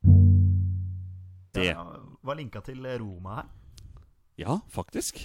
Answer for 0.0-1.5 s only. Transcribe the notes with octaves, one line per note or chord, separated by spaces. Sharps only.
F#2 D3 A#3